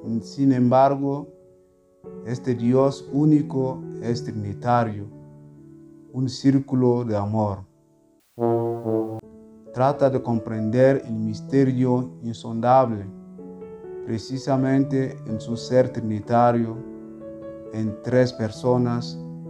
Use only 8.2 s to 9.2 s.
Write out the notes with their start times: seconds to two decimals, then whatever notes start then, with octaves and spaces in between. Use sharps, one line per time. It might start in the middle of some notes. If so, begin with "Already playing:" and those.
8.39 A#2
8.84 A2